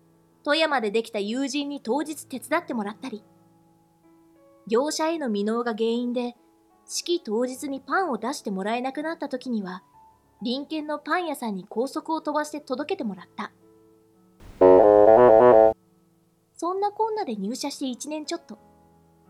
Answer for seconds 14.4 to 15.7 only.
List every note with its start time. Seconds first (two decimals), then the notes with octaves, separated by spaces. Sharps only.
14.61 F#2
14.79 A2
14.83 G#2
15.06 A2
15.18 B2
15.29 A2
15.40 B2
15.53 A2